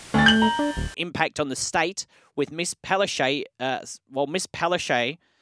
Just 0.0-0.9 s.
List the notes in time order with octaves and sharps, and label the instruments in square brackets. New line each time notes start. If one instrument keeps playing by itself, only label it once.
[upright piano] D2 A6 [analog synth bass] A3
[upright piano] G6 F#7
A#5
[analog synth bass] D4
D#1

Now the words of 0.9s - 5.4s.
impact on the state, with Miss Palaszczuk, uh, well, Miss Palaszczuk